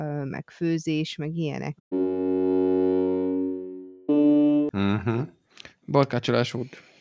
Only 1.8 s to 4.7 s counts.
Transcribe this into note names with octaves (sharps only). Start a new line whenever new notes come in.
F#2
D3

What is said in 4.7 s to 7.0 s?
Uh-huh. Barkácsolás volt.